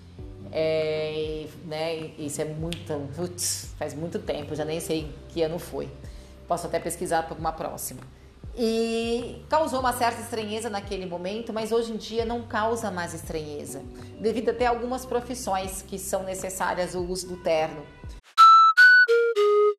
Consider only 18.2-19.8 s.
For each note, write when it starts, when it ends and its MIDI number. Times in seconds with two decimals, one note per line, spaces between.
18.38 18.70 88
18.77 19.03 90
19.08 19.32 70
19.35 19.69 68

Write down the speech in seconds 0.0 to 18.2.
É, né, isso é muito. Putz, faz muito tempo, já nem sei que ano foi. Posso até pesquisar para uma próxima. E causou uma certa estranheza naquele momento, mas hoje em dia não causa mais estranheza, devido até algumas profissões que são necessárias o uso do terno,